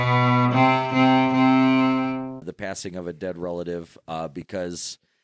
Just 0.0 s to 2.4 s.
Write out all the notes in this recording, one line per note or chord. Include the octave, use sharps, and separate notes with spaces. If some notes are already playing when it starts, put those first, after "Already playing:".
Already playing: B2 B3
C3 C4
C3 C4
C3 C4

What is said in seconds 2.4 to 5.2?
the passing of a dead relative uh because